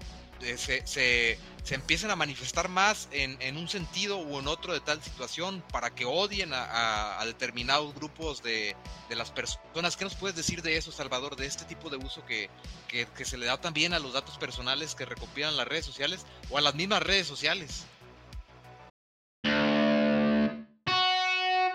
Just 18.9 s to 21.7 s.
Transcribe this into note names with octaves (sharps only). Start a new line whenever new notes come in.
D2
F#4